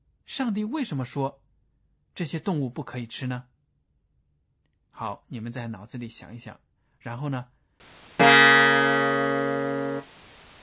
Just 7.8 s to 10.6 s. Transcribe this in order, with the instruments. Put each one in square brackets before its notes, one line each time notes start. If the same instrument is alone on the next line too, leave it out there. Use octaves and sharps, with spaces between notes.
[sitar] C#3 A#3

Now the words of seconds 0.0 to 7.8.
上帝为什么说这些动物不可以吃呢？好，你们在脑子里想一想，然后呢，